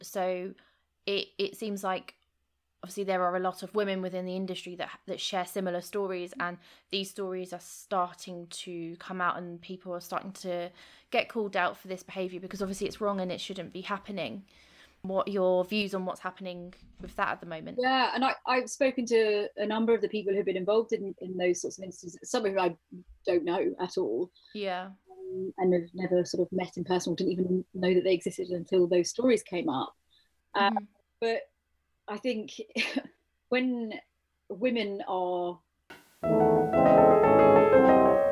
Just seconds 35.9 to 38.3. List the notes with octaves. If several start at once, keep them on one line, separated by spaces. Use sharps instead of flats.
E2 D#3 A3 E5
F#5
F#5
E2 C#3 G#3 C4 E5
D#5
A4
G#4
G#1 G#2 E3 G#3 C#4 A4
G#4
A4
C2 C3 F#3 C4 C5
D#5
C#5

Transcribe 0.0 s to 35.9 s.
So it it seems like obviously there are a lot of women within the industry that that share similar stories and these stories are starting to come out and people are starting to get called out for this behavior because obviously it's wrong and it shouldn't be happening. What your views on what's happening with that at the moment? Yeah and I, i've spoken to a number of the people who've been involved in, in those sorts of instances some of whom i don't know at all. Yeah. Um, and have never sort of met in person or didn't even know that they existed until those stories came up. Mm-hmm. um, but I think when women are